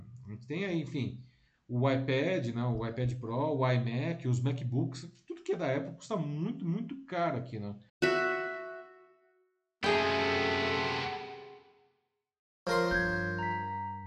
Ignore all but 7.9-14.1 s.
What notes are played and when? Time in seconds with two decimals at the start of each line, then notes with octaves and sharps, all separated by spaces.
8.02 F#4 E5
9.84 F#2 C3 A3 B3 G#4 A4 G5
12.67 F3 A#4 C5 C#5 C6
12.91 G2 G6 G#6
13.39 A#5 B6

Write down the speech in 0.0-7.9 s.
A gente tem aí, enfim, o iPad, né, o iPad Pro, o iMac, os MacBooks, tudo que é da Apple custa muito, muito caro aqui, né?